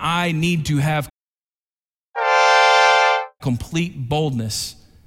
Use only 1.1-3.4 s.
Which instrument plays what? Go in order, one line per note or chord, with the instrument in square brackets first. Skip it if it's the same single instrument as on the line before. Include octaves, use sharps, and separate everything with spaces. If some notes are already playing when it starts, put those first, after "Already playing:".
[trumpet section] A4 C5 D5 F5 G5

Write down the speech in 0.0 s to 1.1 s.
I need to have